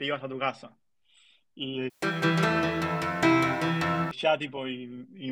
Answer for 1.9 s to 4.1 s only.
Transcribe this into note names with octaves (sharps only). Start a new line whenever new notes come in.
E3 G3
E3 G3
G3
E2 A3
E3
F2
F2
C3 E4
F2
E3
F2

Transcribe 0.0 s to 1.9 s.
te ibas a tu casa. Y